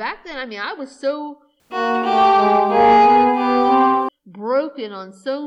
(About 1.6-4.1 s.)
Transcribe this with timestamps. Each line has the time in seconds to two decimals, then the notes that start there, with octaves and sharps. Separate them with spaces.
1.72 A#3 F#4
2.04 A3 G4
2.37 G#3
2.70 A#3 G#4
3.02 B3
3.36 B3 G4
3.68 C4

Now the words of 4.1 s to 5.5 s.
broken on so